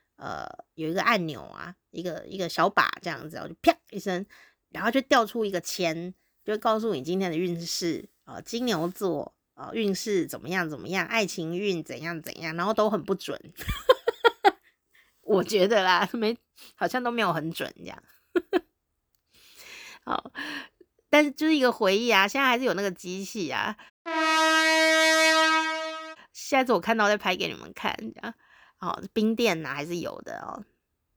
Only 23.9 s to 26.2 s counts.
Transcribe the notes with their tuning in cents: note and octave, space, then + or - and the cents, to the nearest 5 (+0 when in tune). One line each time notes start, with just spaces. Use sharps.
D#4 +40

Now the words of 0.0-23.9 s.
呃有一个按钮啊，一个一个小把这样子，然后就啪一声，然后就掉出一个签，就告诉你今天的运势啊、金牛座啊、运势怎么样怎么样，爱情运怎样怎样，然后都很不准，我觉得啦，没好像都没有很准这样，好。但是就是一个回忆啊，现在还是有那个机器啊，